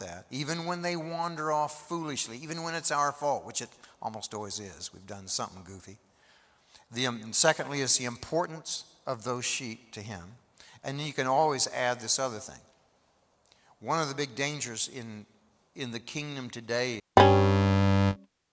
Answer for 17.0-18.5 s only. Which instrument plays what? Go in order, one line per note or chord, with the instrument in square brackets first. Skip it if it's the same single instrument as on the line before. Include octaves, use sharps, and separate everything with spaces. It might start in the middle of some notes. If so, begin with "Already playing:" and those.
[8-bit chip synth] G2 [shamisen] G3 C#4